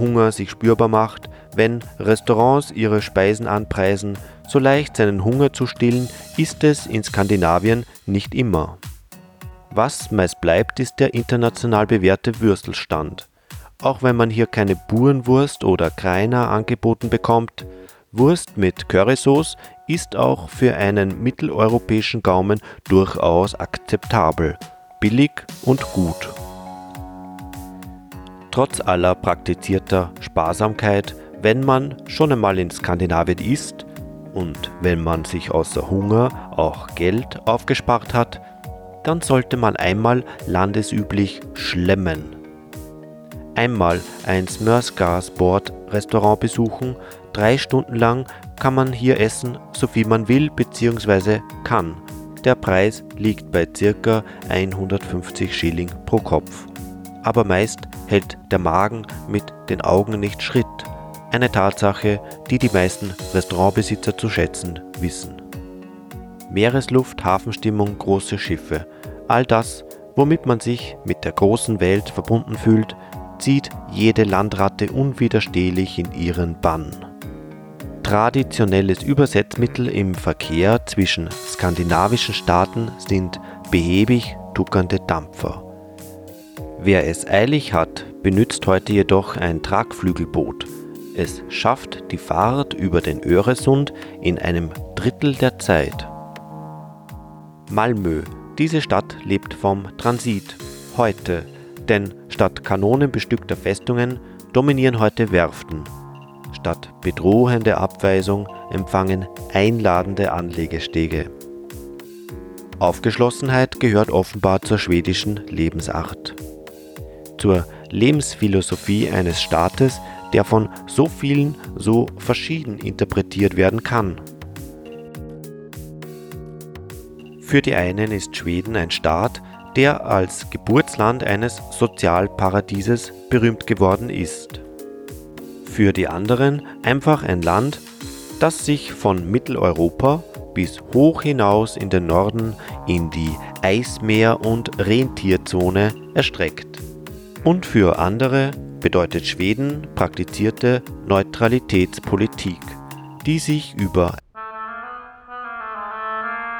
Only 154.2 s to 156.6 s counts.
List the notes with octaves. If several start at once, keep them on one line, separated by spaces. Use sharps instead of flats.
A3
A3
A#3
B3
B3
A#3
A3
G#3
A3
A#3